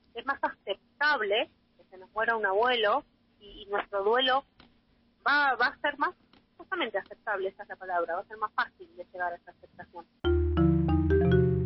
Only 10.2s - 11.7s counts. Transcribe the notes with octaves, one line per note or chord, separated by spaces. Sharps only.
D#2 F4
D3 F3 E4
E2 D#4
G4
C3 F3
F#4